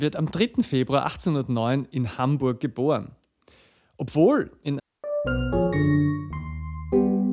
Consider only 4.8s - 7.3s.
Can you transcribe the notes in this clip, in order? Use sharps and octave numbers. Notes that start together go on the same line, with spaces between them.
D5
A#1 B2 B3 C5 F6
G#1 F3 G#4 C#5
F#2 D3 C#6 A#6
D#2 C6
G3 B3 G4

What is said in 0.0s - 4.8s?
wird am 3. Februar 1809 in Hamburg geboren. Obwohl in